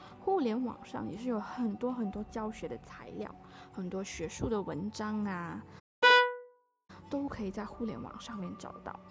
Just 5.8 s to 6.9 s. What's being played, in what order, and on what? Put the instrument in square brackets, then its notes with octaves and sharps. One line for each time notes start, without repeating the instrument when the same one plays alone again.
[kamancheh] B4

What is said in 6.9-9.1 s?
都可以在互联网上面找到。